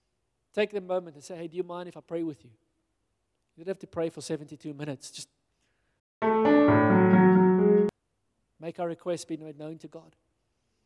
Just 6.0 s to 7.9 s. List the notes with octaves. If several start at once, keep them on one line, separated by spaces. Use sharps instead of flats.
A3
D4
A2
F#3
F#3
F#3
G#3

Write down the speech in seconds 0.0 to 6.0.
Take the moment and say, hey, do you mind if I pray with you? You don't have to pray for 72 minutes. Just